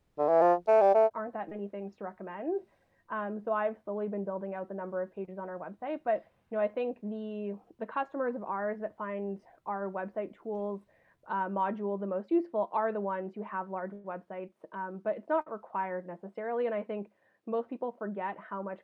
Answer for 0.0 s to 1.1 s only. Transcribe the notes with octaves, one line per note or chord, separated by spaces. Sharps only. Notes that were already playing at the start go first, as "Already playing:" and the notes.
D3
E3
F3
A3
G3
A3